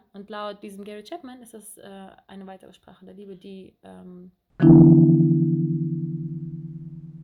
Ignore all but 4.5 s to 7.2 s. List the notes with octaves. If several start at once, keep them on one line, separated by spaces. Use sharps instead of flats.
D3 E3 F3 B3 D4 E4